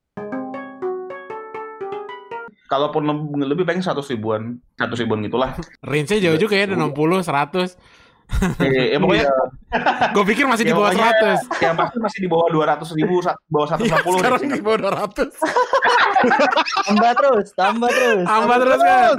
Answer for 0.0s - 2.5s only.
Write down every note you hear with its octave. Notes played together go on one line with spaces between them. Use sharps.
G#3
C4
C#5
F#4
C#5
A4
A4
G4
G#4
B5
A#4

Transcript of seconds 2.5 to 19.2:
kalaupun lebih, paling seratus ribuan, seratus ribuan gitulah. Range-nya jauh juga ya, 60, 100. Eh, ya pokoknya Gue pikir masih di Ya, bawah 100. yang pasti masih di bawah dua ratus ribu, bawah satu Iya, puluh. sekarang di bawah 200. Tambah terus, tambah terus. Tambah terus kan.